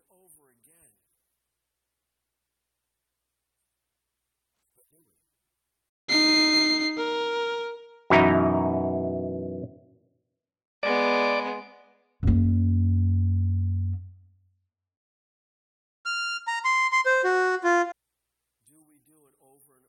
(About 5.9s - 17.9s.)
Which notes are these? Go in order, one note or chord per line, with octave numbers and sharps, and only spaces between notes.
D#4 C7
A#4
F#2 B2 E3 D#4 E4 A#5
G#3 B3 D5
F#2 A#3
F6
A#5
C6
C6
C5
F#4
F4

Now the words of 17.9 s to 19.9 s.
Do we do it over and